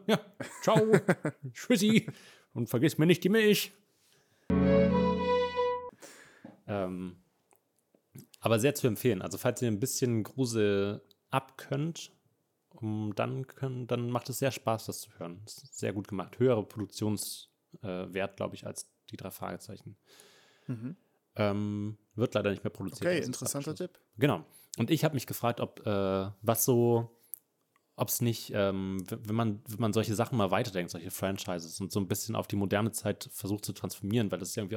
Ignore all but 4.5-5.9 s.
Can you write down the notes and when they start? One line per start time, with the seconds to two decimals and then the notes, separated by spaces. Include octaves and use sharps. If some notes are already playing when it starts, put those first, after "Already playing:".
Already playing: E2 C#3 F#3 A3
4.63 C#5
4.93 B4
5.22 B4